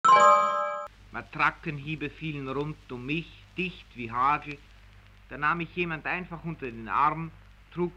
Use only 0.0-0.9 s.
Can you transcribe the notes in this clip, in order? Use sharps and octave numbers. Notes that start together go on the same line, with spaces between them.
D5 G#5 C6 D#6 E6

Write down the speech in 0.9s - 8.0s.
Matrackenhiebe fielen rund um mich, dicht wie Hagel, da nahm mich jemand einfach unter den Arm, trug